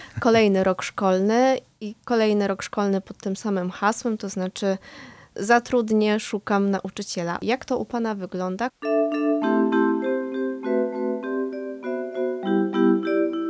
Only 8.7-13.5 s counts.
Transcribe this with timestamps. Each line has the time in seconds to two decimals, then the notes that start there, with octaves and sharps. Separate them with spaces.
8.82 D4 A4 E5
9.12 D4 A4 E5
9.42 A3 C4 E4 G4
9.72 A3 C4 E4 G4
10.02 C4 G4 C5
10.32 C4 G4 C5
10.63 A3 C4 F#4 B4 E5
10.93 A3 C4 F#4 B4 E5
11.23 C4 G4 D5
11.52 C4 G4 D5
11.83 B3 F#4 C5 E5
12.13 B3 F#4 C5 E5
12.43 G3 B3 E4 G4
12.73 G3 B3 E4 G4
13.03 E4 G4 D5
13.33 E4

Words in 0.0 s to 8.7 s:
Kolejny rok szkolny i kolejny rok szkolny pod tym samym hasłem, to znaczy zatrudnię, szukam nauczyciela. Jak to u Pana wygląda?